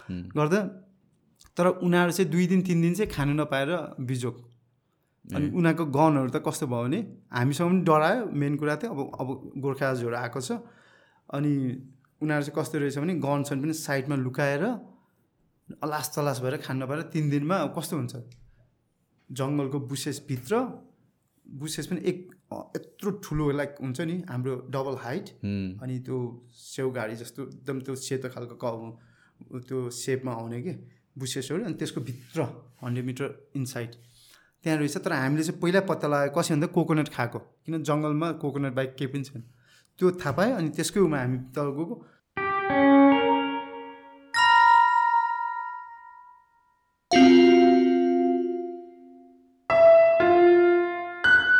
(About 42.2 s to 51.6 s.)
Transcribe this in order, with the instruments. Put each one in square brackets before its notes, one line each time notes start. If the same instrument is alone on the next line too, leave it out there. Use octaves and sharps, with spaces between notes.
[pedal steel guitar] G4
C#4
A#4
[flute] A#5 [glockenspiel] B5 F6 A#6
[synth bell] C4 F4 F#4 F5
[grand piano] E5
F4
F#6